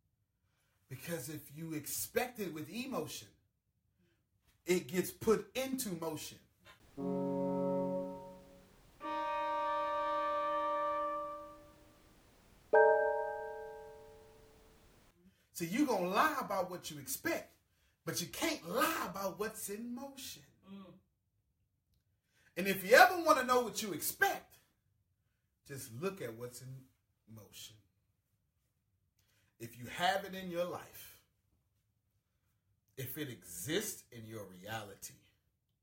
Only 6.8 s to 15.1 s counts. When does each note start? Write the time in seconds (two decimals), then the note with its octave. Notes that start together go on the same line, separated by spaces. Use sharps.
6.98 C#3 F#3
9.02 D#4 D5
12.73 A4 D5 D#5 G#5 A#5 G6